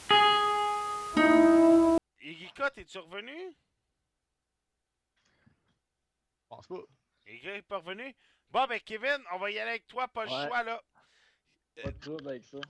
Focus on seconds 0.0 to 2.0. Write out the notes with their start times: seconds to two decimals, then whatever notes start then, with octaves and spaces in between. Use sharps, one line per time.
0.11 G#4
1.17 D#4 E4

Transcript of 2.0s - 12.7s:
Erika, t'es-tu revenu? Je pense pas. Erika est pas revenu? Bon, ben, Kevin, on va y aller avec toi, pas le Ouais. choix, là. Pas de trouble avec ça.